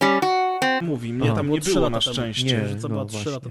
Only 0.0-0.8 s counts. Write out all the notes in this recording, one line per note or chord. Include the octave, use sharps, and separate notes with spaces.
G3 C#4
F#4
C4